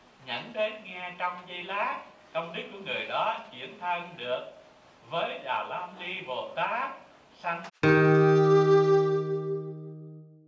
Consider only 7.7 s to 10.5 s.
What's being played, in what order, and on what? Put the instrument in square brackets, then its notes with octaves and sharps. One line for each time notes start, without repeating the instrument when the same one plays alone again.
[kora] D#3 [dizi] G4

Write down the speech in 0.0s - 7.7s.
nhẫn đến nghe trong giây lát. Công đức của người đó chuyển thân được với Đà Lam Ni Bồ Tát, sanh